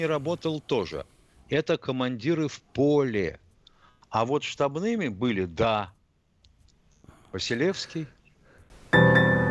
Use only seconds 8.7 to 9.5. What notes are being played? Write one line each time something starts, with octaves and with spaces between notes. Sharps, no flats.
E2 B2 G3 C4 A6
A6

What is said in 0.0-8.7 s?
не работал тоже. Это командиры в поле. А вот штабными были, да, Василевский,